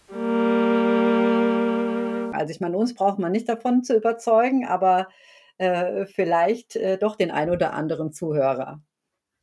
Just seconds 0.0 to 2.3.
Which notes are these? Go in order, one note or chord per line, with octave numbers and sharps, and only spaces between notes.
G3 A#3